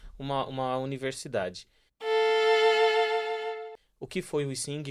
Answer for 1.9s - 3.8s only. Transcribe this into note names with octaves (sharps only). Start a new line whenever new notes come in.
A4 F5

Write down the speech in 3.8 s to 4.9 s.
O que foi o eSing?